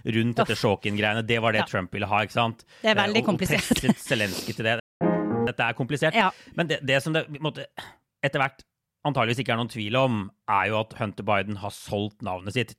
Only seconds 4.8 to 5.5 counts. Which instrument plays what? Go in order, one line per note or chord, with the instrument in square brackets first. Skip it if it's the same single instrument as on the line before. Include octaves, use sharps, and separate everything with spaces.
[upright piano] F3 G#3 D#4
A#2